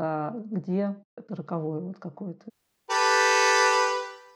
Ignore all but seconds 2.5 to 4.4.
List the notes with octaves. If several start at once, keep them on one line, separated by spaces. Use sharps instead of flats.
G4 A4 B4